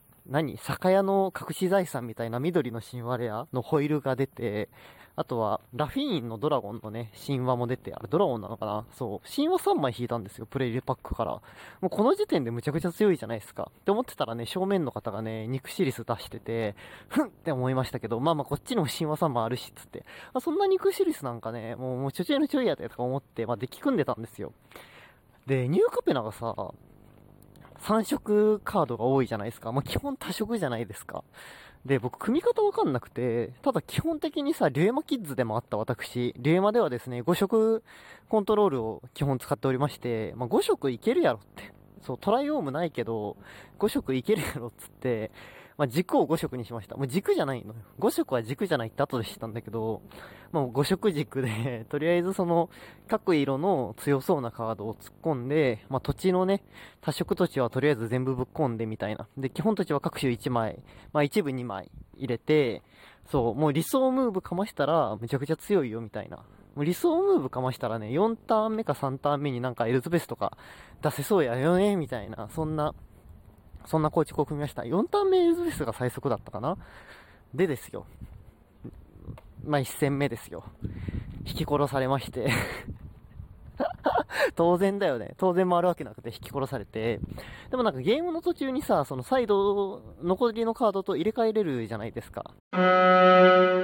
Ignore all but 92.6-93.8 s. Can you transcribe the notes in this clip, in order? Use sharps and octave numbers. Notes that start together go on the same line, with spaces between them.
F#3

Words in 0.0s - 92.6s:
何？酒屋の隠し財産みたいな緑の神話レア？のホイールが出て、あとは、ラフィーンのドラゴンのね、神話も出て、あれドラゴンなのかな？そう。神話3枚引いたんですよ、プレイリパックから。もうこの時点でむちゃくちゃ強いじゃないですか。って思ってたらね、正面の方がね、肉シリス出してて、ふんって思いましたけど、まあまあこっちにも神話3枚あるし、つって。あそんな肉シリスなんかね、もう、もうちょちょいのちょいやでとか思って、まあデッキ組んでたんですよ。で、ニューカペナがさ、3色カードが多いじゃないですか。まあ、基本多色じゃないですか。で、僕、組み方わかんなくて、ただ基本的にさ、リュエマキッズでもあった私、リュエマではですね、5色 コントロールを基本使っておりまして、まあ、5色いけるやろって。そう、トライオームないけど、5色いけるやろっつって、まあ、軸を5色にしました。もう軸じゃないのよ。5色は軸じゃないって後で知ったんだけど、まあ、5色軸で、 とりあえずその、各色の強そうなカードを突っ込んで、まあ、土地のね、多色土地はとりあえず全部ぶっ込んでみたいな。で、基本土地は各種1枚、まあ、一部2枚入れて、そう、もう理想ムーブかましたら、めちゃくちゃ強いよみたいな。もう理想ムーブかましたらね、4ターン目か3ターン目になんかエルズベスとか 出せそうやよね、みたいな、そんな、そんな構築を組みました。4ターン目エルズベスが最速だったかな？でですよ。まあ、1戦目ですよ。引き殺されまして。当然だよね。当然回るわけなくて引き殺されて。でもなんかゲームの途中にさ、そのサイド、残りのカードと入れ替えれるじゃないですか。